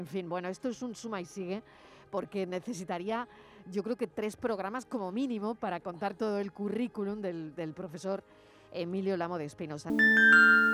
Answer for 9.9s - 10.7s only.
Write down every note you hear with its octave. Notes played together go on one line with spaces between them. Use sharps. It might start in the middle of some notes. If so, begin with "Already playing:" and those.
Already playing: A3 D4 A4
A6
G6
F6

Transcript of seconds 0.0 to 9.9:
En fin, bueno, esto es un suma y sigue porque necesitaría yo creo que tres programas como mínimo para contar todo el currículum del, del profesor Emilio Lamo de Espinosa.